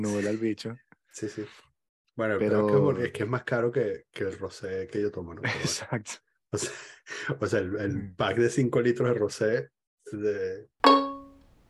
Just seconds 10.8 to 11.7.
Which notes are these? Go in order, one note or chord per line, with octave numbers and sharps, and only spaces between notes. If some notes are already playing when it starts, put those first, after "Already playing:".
C#4 C#5